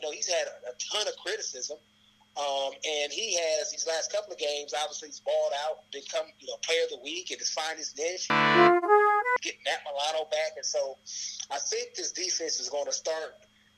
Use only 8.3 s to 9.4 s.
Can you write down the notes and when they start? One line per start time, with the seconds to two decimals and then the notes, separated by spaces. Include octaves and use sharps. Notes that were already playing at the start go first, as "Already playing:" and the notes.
Already playing: D3 A3 E4 B4 D5
8.53 F4
8.81 F4
8.87 G#4
9.21 B4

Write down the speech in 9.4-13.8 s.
You get Matt Milano back, and so I think this defense is going to start